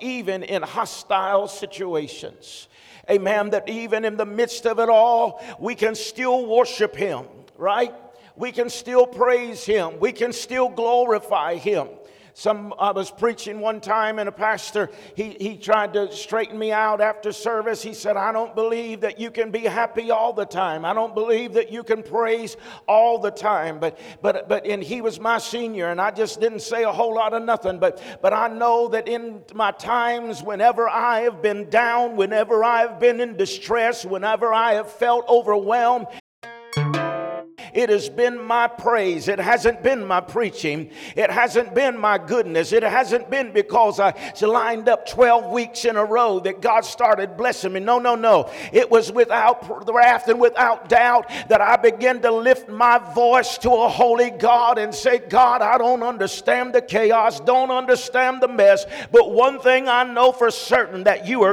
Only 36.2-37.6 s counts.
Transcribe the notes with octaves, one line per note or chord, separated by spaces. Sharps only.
A#3
D3 C#6
F3 F#3 A3 E4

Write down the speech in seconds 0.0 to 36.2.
even in hostile situations. Amen. That even in the midst of it all, we can still worship Him, right? We can still praise Him. We can still glorify Him. Some I was preaching one time, and a pastor he, he tried to straighten me out after service. He said, I don't believe that you can be happy all the time. I don't believe that you can praise all the time. But but but and he was my senior, and I just didn't say a whole lot of nothing. But but I know that in my times, whenever I have been down, whenever I have been in distress, whenever I have felt overwhelmed,